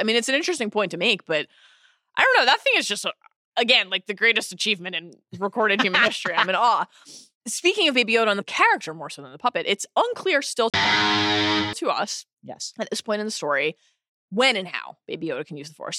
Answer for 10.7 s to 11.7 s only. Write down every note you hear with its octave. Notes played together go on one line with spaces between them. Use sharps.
G2
G#2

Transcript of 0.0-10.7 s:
I mean, it's an interesting point to make, but I don't know. That thing is just, again, like the greatest achievement in recorded human history. I'm in awe. Speaking of Baby Yoda and the character more so than the puppet, it's unclear still